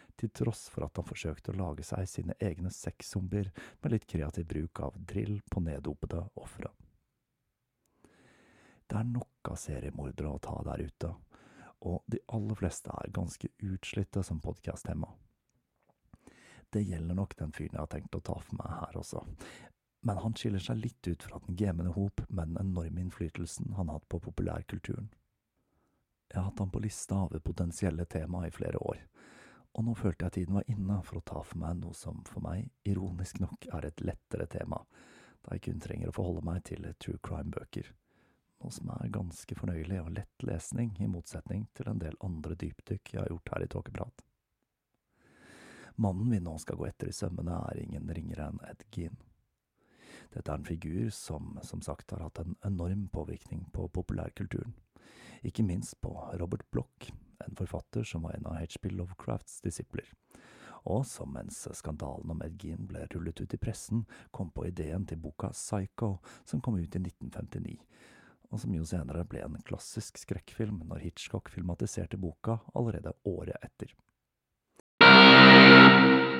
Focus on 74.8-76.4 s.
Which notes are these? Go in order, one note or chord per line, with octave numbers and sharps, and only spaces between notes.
C2 A#4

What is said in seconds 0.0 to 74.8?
til tross for at han forsøkte å lage seg sine egne sexzombier med litt kreativ bruk av drill på neddopede ofre. Det er nok av seriemordere å ta der ute, og de aller fleste er ganske utslitte som podkast-tema. Det gjelder nok den fyren jeg har tenkt å ta for meg her også, men han skiller seg litt ut fra den gemene hop med den enorme innflytelsen han har hatt på populærkulturen. Jeg har hatt han på lista over potensielle tema i flere år, og nå følte jeg tiden var inne for å ta for meg noe som for meg, ironisk nok, er et lettere tema, da jeg kun trenger å forholde meg til true crime-bøker, noe som er ganske fornøyelig og lett lesning, i motsetning til en del andre dypdykk jeg har gjort her i Tåkeprat. Mannen vi nå skal gå etter i sømmene, er ingen ringere enn Ed Gean. Dette er en figur som som sagt har hatt en enorm påvirkning på populærkulturen, ikke minst på Robert Bloch, en forfatter som var en av H.P. Lovecrafts disipler, og som mens skandalen om Ed Gean ble rullet ut i pressen, kom på ideen til boka Psycho, som kom ut i 1959 og som jo senere ble en klassisk skrekkfilm når Hitchcock filmatiserte boka allerede året etter.